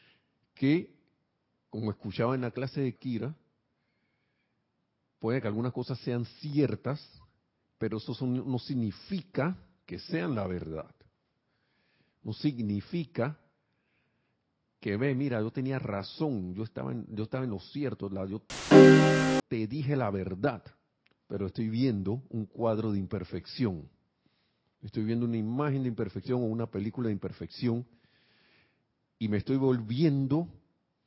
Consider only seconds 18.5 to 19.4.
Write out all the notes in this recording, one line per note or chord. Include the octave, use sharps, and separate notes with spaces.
D#3 G3 C4 G4